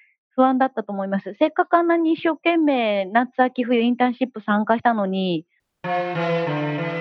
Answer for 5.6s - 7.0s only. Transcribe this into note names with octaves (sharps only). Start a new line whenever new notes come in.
F3
E3
D3
E3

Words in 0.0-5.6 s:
不安だったと思います。せっかくあんなに一生懸命、夏、秋、冬、インターンシップ参加したのに、